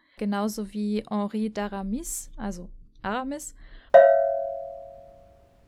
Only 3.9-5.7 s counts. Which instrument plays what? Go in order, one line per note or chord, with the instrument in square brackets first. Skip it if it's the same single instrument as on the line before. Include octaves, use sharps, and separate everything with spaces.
[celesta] C#5 E5 F5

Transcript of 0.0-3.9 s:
genauso wie Henri d'Aramis, also Aramis.